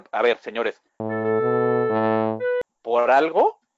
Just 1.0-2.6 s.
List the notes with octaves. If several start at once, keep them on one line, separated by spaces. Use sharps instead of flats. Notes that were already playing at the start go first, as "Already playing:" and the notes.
Already playing: A2
A4
A4
B2
A2
B4